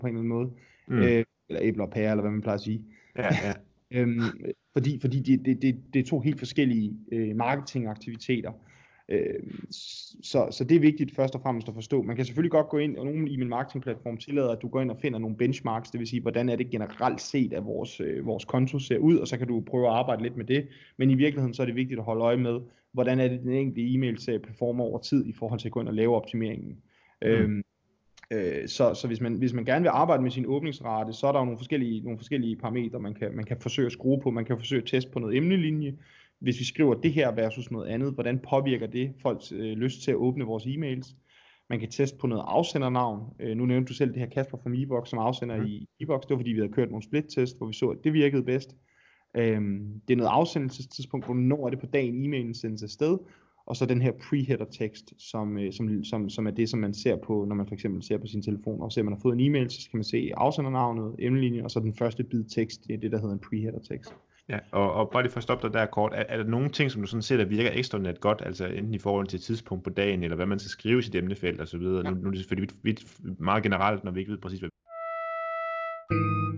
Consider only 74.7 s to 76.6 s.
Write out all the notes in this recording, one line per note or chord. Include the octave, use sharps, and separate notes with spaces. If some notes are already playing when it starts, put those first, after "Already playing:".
E5
G#2 D#3 E3 D#6